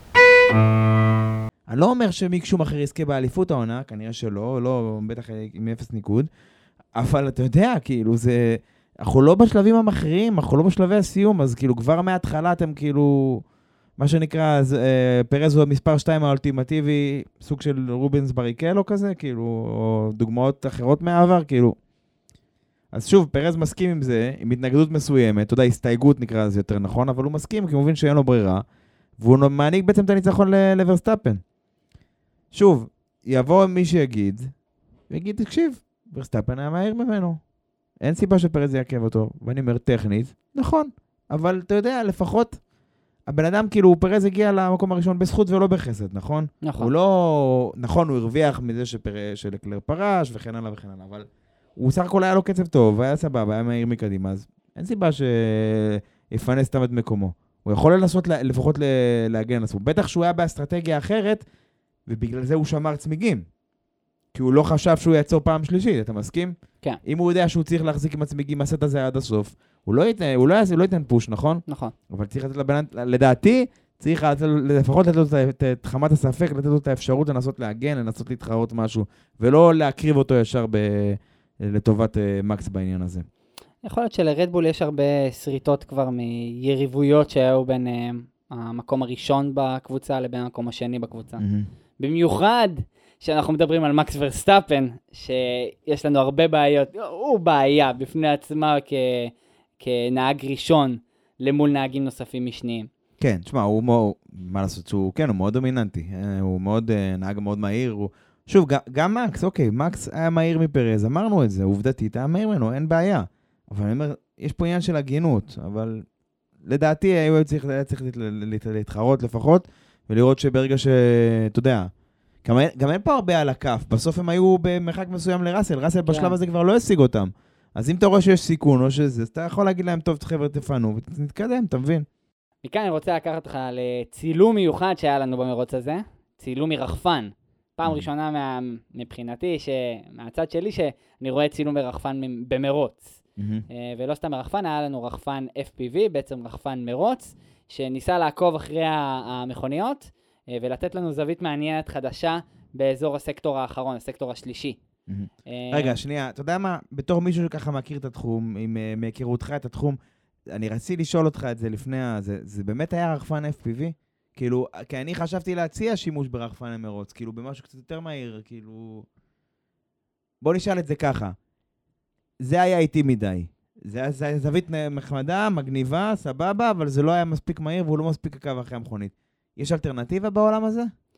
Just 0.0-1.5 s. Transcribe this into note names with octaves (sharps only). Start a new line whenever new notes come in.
B4
A2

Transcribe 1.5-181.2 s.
אני לא אומר שמישהו אחר יזכה באליפות העונה, כנראה שלא, לא, בטח עם אפס ניקוד, אבל אתה יודע, כאילו, זה... אנחנו לא בשלבים המכריעים, אנחנו לא בשלבי הסיום, אז כאילו, כבר מההתחלה אתם כאילו... מה שנקרא, אז, אה, פרז הוא המספר 2 האולטימטיבי, סוג של רובנס בריקלו כזה, כאילו, או דוגמאות אחרות מהעבר, כאילו. אז שוב, פרז מסכים עם זה, עם התנגדות מסוימת, אתה יודע, הסתייגות נקרא לזה יותר נכון, אבל הוא מסכים, כי הוא מבין שאין לו ברירה, והוא מעניק בעצם את הניצחון ל- לוורסטאפן. שוב, יבוא מי שיגיד, ויגיד, תקשיב, ורסטאפן היה מהיר ממנו. אין סיבה שפרז יעכב אותו. ואני אומר, טכנית, נכון, אבל אתה יודע, לפחות... הבן אדם, כאילו, פרז הגיע למקום הראשון בזכות ולא בחסד, נכון? נכון. הוא לא... נכון, הוא הרוויח מזה שפר... שלקלר פרש וכן הלאה וכן הלאה, אבל הוא סך הכל היה לו קצב טוב, היה סבבה, היה מהיר מקדימה, אז אין סיבה שיפנה סתם את מקומו. הוא יכול לנסות לה... לפחות ל... להגן על עצמו. בטח שהוא היה באסטרטגיה אחרת, ובגלל זה הוא שמר צמיגים. כי הוא לא חשב שהוא יעצור פעם שלישית, אתה מסכים? כן. אם הוא יודע שהוא צריך להחזיק עם הצמיגים הסט הזה עד הסוף, הוא לא ייתן, הוא לא, יעשה, הוא לא ייתן פוש, נכון? נכון. אבל צריך לתת לבן לדעתי, צריך לפחות לתת לו את- חמת הספק, לתת לו את האפשרות לנסות להגן, לנסות להתחרות משהו, ולא להקריב אותו ישר ב... לטובת אה, מקס בעניין הזה. יכול להיות שלרדבול יש הרבה שריטות כבר מיריבויות שהיו בין אה, המקום הראשון בקבוצה לבין המקום השני בקבוצה. במיוחד שאנחנו מדברים על מקס ורסטאפן, שיש לנו הרבה בעיות, הוא בעיה בפני עצמה כ... כנהג ראשון למול נהגים נוספים משניים. כן, תשמע, הוא מאוד, מה לעשות, שהוא, כן, הוא מאוד דומיננטי, אה, הוא מאוד, אה, נהג מאוד מהיר, הוא... שוב, גם, גם מקס, אוקיי, מקס היה מהיר מפרז, אמרנו את זה, עובדתית, היה מהיר ממנו, אין בעיה. אבל אני אומר, יש פה עניין של הגינות, אבל לדעתי היו צריך, היה צריך להת- להת- להתחרות לפחות, ולראות שברגע ש... אתה יודע, גם, גם אין פה הרבה על הכף, בסוף הם היו במרחק מסוים לראסל, ראסל בשלב הזה כבר לא השיג אותם. אז אם אתה רואה שיש סיכון או שזה, אז אתה יכול להגיד להם, טוב, חבר'ה, תפנו, ונתקדם, אתה מבין? מכאן אני רוצה לקחת אותך לצילום מיוחד שהיה לנו במרוץ הזה, צילום מרחפן. פעם Mhm. ראשונה מה, מבחינתי, ש... מהצד שלי, שאני רואה צילום מרחפן במרוץ. אה, ולא סתם רחפן, היה לנו רחפן FPV, בעצם רחפן מרוץ, שניסה לעקוב אחרי המכוניות ולתת לנו זווית מעניינת חדשה באזור הסקטור האחרון, הסקטור השלישי. אה, רגע, שנייה, אתה יודע מה? בתור מישהו שככה מכיר את התחום, עם, אה, מהיכרותך את התחום, אני רציתי לשאול אותך את זה לפני ה... זה, זה באמת היה רחפן FPV? כאילו, כי אני חשבתי להציע שימוש ברחפן למרוץ, כאילו, במשהו קצת יותר מהיר, כאילו... בוא נשאל את זה ככה. זה היה איטי מדי. זה היה זווית נחמדה, מגניבה, סבבה, אבל זה לא היה מספיק מהיר והוא לא מספיק עקב אחרי המכונית. יש אלטרנטיבה בעולם הזה?